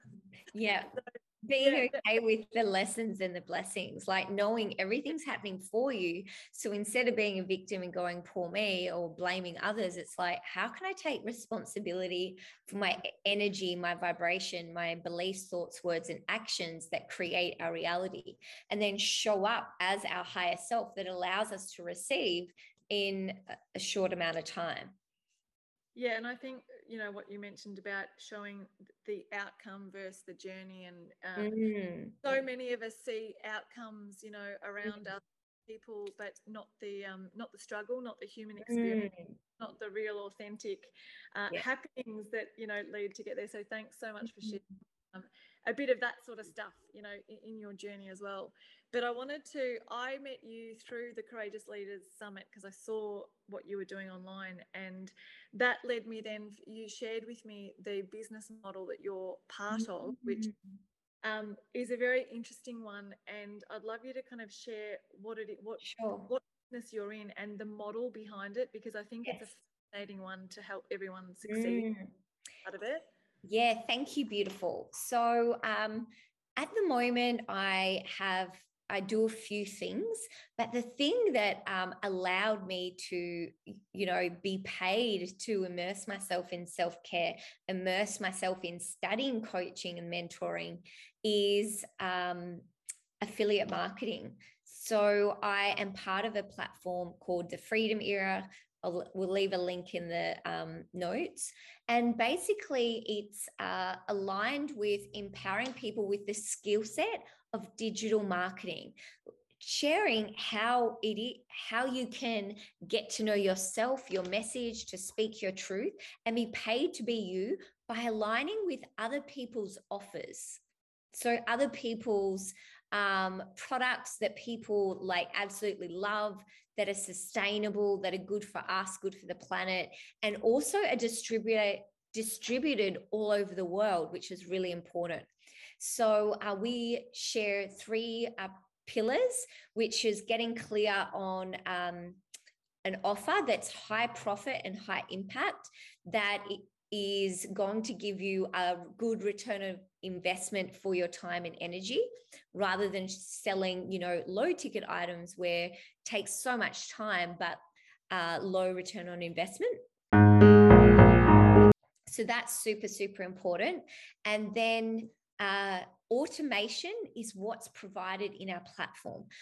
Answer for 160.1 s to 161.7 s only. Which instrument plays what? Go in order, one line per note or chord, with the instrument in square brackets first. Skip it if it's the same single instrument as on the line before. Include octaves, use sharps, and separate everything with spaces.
[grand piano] G#2
G#3
A#1
A#1
G#2
G#3